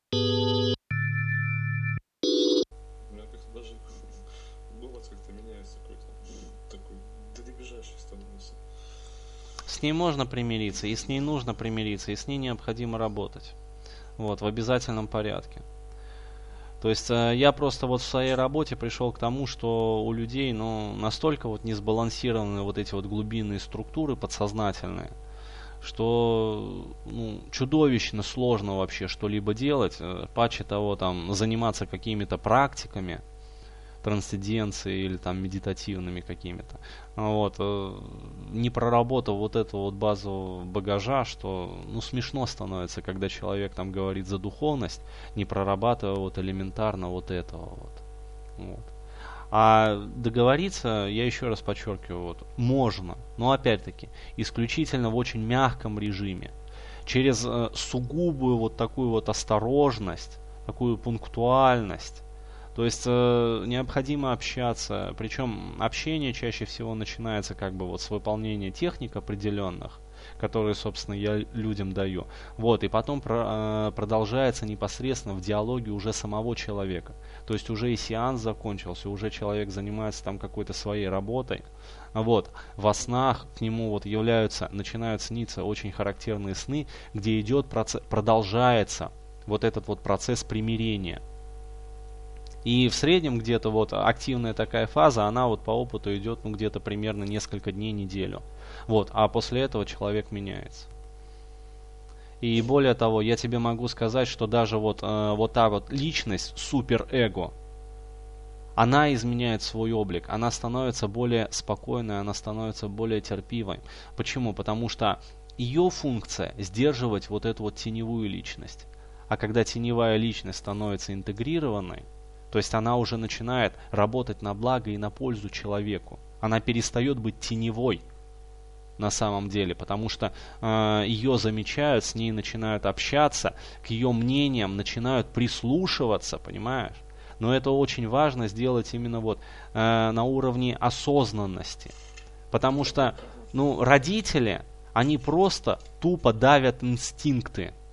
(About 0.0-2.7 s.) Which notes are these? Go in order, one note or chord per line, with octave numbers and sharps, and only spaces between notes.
G#2 B3 G4 G#4 B4 A5
A2 D3
D4 D#4 F4 F#4 G#4 B4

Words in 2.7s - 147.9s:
У меня как-то даже голос как-то меняется какой-то. Такой дребезжащий становится. С ней можно примириться, и с ней нужно примириться, и с ней необходимо работать. Вот, в обязательном порядке. То есть э, я просто вот в своей работе пришел к тому, что у людей ну, настолько вот не сбалансированы вот эти вот глубинные структуры подсознательные, что ну, чудовищно сложно вообще что-либо делать, э, паче того там заниматься какими-то практиками, трансценденции или там медитативными какими-то. Вот. Не проработав вот этого вот базового багажа, что ну смешно становится, когда человек там говорит за духовность, не прорабатывая вот элементарно вот этого вот. вот. А договориться, я еще раз подчеркиваю, вот, можно, но опять-таки исключительно в очень мягком режиме, через э, сугубую вот такую вот осторожность, такую пунктуальность, то есть э, необходимо общаться, причем общение чаще всего начинается как бы вот с выполнения техник определенных, которые, собственно, я людям даю. Вот, и потом про, э, продолжается непосредственно в диалоге уже самого человека. То есть уже и сеанс закончился, уже человек занимается там какой-то своей работой. Вот, во снах к нему вот являются, начинают сниться очень характерные сны, где идет процесс, продолжается вот этот вот процесс примирения. И в среднем где-то вот активная такая фаза, она вот по опыту идет ну где-то примерно несколько дней, неделю. Вот, а после этого человек меняется. И более того, я тебе могу сказать, что даже вот, э, вот та вот личность, суперэго, она изменяет свой облик, она становится более спокойной, она становится более терпивой. Почему? Потому что ее функция сдерживать вот эту вот теневую личность. А когда теневая личность становится интегрированной, то есть она уже начинает работать на благо и на пользу человеку. Она перестает быть теневой на самом деле, потому что э, ее замечают, с ней начинают общаться, к ее мнениям начинают прислушиваться, понимаешь? Но это очень важно сделать именно вот э, на уровне осознанности. Потому что, ну, родители, они просто тупо давят инстинкты